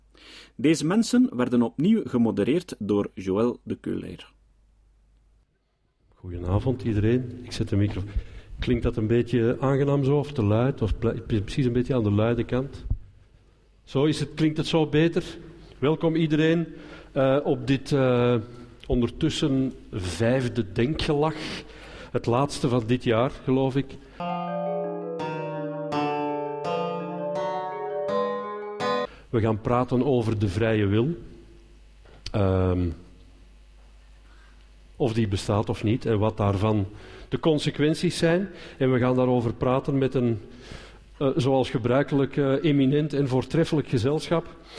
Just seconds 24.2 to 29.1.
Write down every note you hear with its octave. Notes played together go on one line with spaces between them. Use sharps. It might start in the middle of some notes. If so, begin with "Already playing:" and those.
Already playing: F3
F#5
D5
G#4
D#4
B4
D#3 F#4
D5
D4
D5
D3 F#4
D4
G#4
D5
F3 B4
F5
D#4
D5
F#3 F#4
F#5
G#4
D5
G#3 B4
G#5
G#4
G#5
G#3 B3 D5